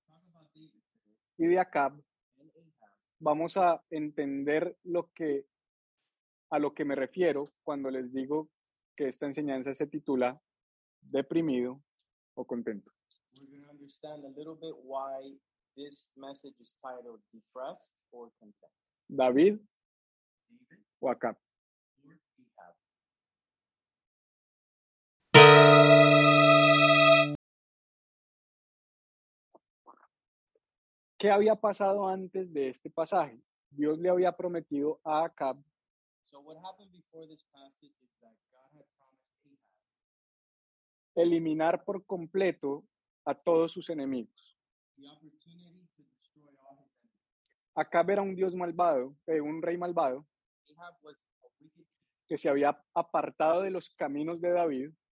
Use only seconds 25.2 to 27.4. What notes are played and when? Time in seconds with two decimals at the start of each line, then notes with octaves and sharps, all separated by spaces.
25.34 D3 A#4 D#5 E5 D#6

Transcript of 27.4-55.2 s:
¿Qué había pasado antes de este pasaje? Dios le había prometido a Acab So what happened before this passage is that God had promised Ahab eliminar por completo a todos sus enemigos. the opportunity to destroy all his enemies. Acab era un dios malvado, eh, un rey malvado, Ahab was a wicked king. que se había apartado de los caminos de David,